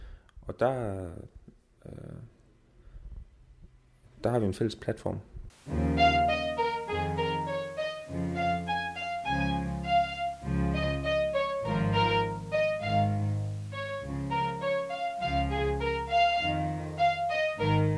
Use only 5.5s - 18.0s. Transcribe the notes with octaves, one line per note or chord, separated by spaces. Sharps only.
D#2 C#3 F3
F5
D#5
A#4
F2 D#3 G#4
A#4
C#5
D#5
F2 C#3 F3
F5
G#5
F5
C#2 C#3 F3 G#5
F5
C#2 C#3 F3
D#5
D#5
C#5
G#1 G#2 F3 A#4
A#4
D#5
G#1 G#2 D#3 F5
C#5
C#2 C#3 F3
A#4
C#5
F5
C#2 C#3 F3 F5
G#4
A#4
F5
F2 D#3
F5
D#5
G#1 G#2 D#3 A#4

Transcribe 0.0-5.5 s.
Og der, øh, der har vi en fælles platform